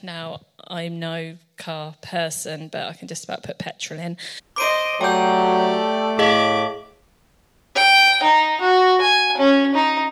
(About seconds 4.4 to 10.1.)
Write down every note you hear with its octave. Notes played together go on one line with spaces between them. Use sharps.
C5 D#5 D6 D7 D#7
F#3 A3 G4 D5 G5 G6
A2 G#4 D#5 F5 D6
G5
D#4
F#4
G#5
C#4
D#4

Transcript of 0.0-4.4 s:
Now I'm no car person, but I can just about put petrol in.